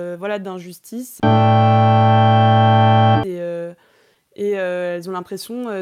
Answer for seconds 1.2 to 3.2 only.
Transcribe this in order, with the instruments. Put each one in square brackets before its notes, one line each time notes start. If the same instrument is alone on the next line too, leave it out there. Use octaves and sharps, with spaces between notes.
[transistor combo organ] A2 A3 D4 G5